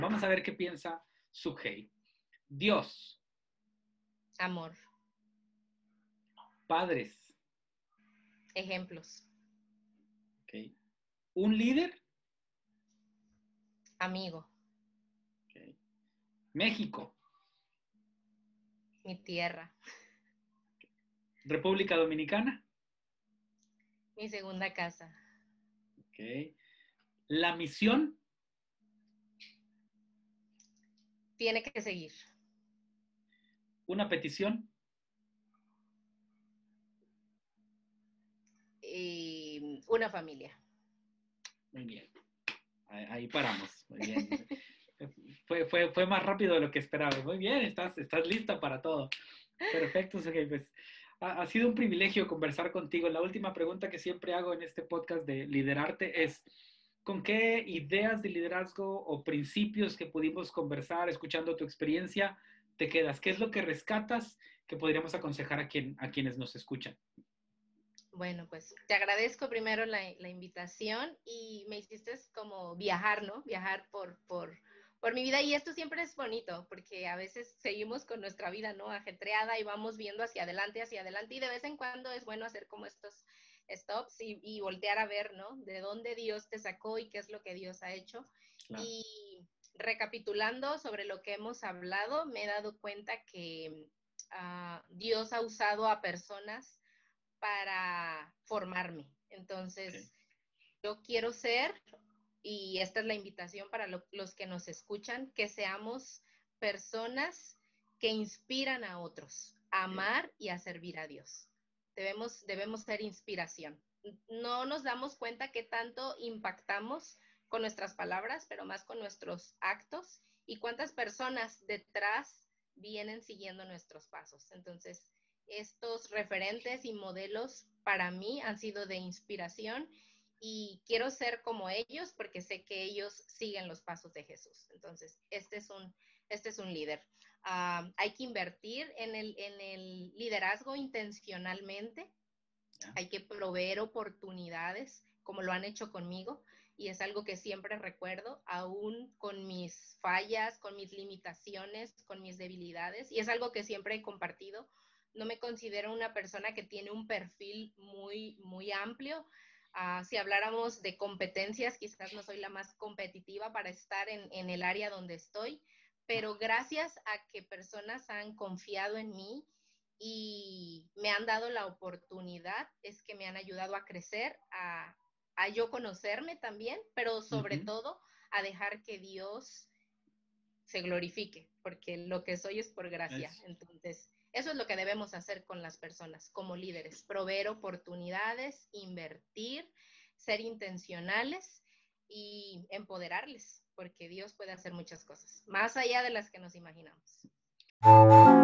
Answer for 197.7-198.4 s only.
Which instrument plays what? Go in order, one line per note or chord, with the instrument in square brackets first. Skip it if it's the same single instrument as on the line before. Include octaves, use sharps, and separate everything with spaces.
[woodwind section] A2 [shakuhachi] A5
[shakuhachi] A5
[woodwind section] F3 A#3 C#4 F#4